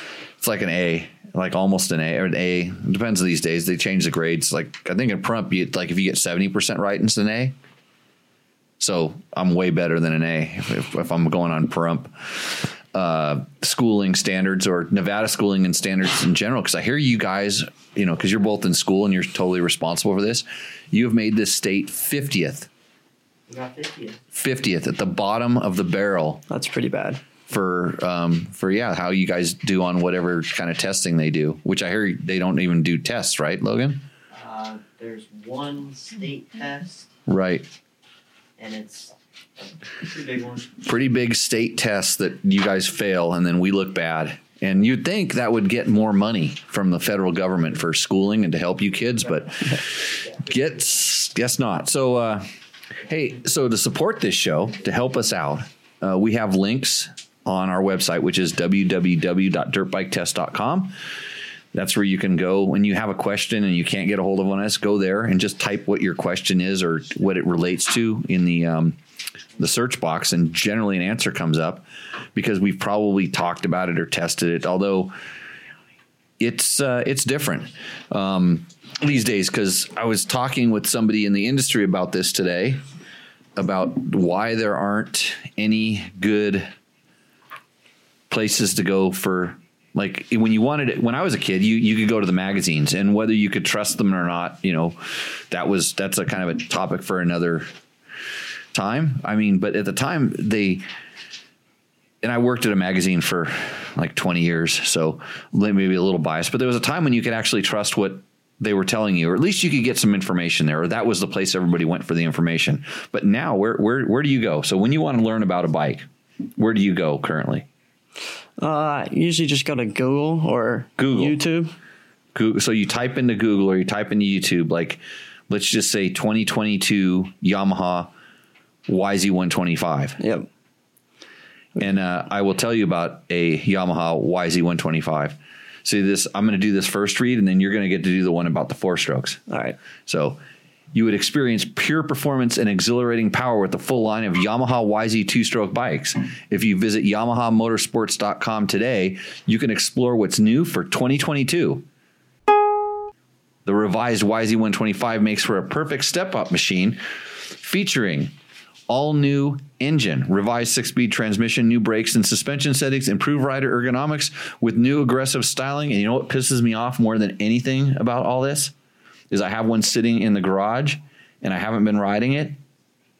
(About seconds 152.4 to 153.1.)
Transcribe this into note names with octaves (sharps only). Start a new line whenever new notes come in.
G#4